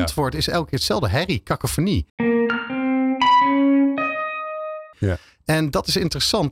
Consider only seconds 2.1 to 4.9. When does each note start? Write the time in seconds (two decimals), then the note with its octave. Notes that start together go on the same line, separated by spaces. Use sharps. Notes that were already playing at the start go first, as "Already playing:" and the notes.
2.20 A#3
2.50 F6
2.70 C4
3.22 B5
3.41 C#4
3.98 D#5